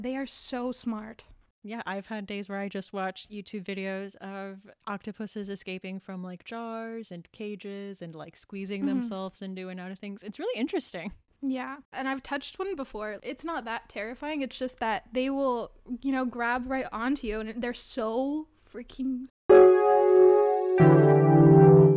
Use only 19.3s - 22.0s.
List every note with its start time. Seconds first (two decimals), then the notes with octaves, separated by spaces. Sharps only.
19.50 F#4 G#4 C#5 F#5
20.78 D3 E3 G4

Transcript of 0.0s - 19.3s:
They are so smart. Yeah, I've had days where I just watch YouTube videos of octopuses escaping from like jars and cages and like squeezing Mm-hmm. themselves into and out of things. It's really interesting. Yeah, and I've touched one before. It's not that terrifying. It's just that they will, you know, grab right onto you and they're so freaking